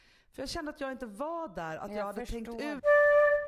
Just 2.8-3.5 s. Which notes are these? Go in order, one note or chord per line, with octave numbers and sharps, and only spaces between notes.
D5